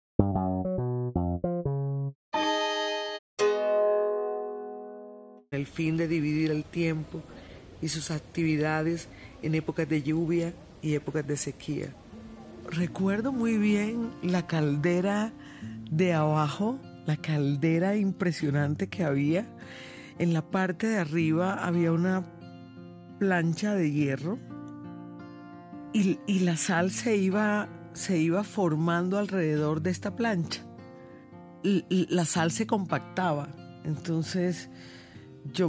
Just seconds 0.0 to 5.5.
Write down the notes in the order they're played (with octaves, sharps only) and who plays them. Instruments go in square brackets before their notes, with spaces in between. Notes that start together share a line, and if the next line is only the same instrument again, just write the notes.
[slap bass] G2
F#2
F#3
B2
F2
F3
C#3
[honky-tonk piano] D#4 A5 [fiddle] G#4 D#5
[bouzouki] G#3 B3 F#4 D#5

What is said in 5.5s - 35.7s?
el fin de dividir el tiempo y sus actividades en épocas de lluvia y épocas de sequía. Recuerdo muy bien la caldera de abajo, la caldera impresionante que había. En la parte de arriba había una plancha de hierro y, y la sal se iba, se iba formando alrededor de esta plancha. La sal se compactaba. Entonces yo